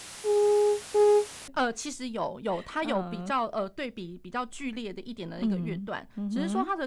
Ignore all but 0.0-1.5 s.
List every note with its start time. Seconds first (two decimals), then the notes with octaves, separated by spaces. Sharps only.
0.25 G#4
0.94 G#4